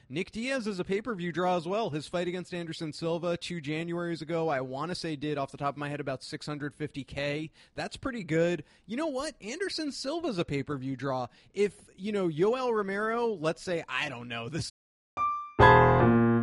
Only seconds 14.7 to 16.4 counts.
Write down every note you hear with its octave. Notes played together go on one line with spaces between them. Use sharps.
D6
E1 G#4 C5 A5 B5 G#6
A#2